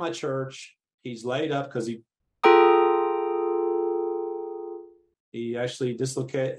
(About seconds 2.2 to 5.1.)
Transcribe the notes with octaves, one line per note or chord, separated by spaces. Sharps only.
F4 G#4 A4 G5 A#5 D#6